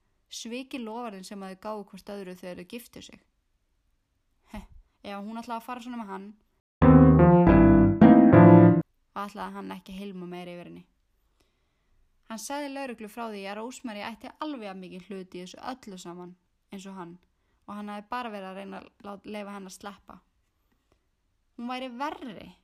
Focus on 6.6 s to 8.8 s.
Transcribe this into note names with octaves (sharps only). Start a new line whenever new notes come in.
D#2 B3 C4
F3
G#1 G2 E4
E3 A3 A#3 C4 D#4
A2 E3 F3 D4 E4